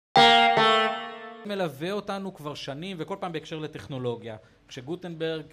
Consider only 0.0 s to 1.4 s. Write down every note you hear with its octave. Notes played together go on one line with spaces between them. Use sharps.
A#3 G5
A3